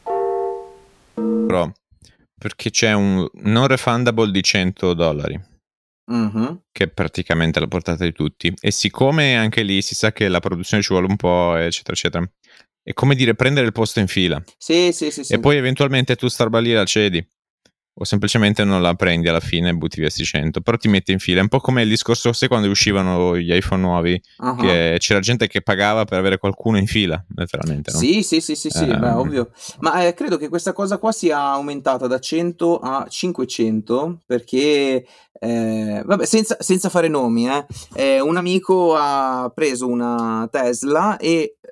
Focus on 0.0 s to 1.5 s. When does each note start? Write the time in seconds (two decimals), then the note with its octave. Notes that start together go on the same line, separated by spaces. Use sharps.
0.06 G4 A#4 F5 A5
1.17 A3 E4 A#4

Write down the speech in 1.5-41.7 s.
però, perché c'è un non refundable di 100 dollari, Mhm. che è praticamente la portata di tutti. E siccome anche lì si sa che la produzione ci vuole un po', eccetera, eccetera, è come dire prendere il posto in fila. Sì, sì, sì, sì. E poi eventualmente tu sta roba lì la cedi. O semplicemente non la prendi alla fine e butti via sti 100, però ti metti in fila. È un po' come il discorso, sai quando uscivano gli iPhone nuovi, uh-huh. che c'era gente che pagava per avere qualcuno in fila, letteralmente. No? Sì, sì, sì, sì, sì um... beh, ovvio. Ma eh, credo che questa cosa qua sia aumentata da 100 a 500 perché, eh, vabbè, senza, senza, fare nomi, eh, eh, un amico ha preso una Tesla e